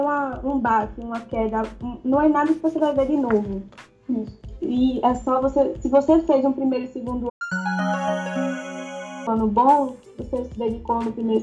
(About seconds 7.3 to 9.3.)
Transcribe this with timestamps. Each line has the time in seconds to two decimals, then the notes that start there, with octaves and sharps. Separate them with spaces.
7.41 F6
7.51 F#3 F#6
7.66 G#5
7.79 C4 D#5
7.93 C#5
8.08 F#3 D#5
8.26 C#5
8.35 C4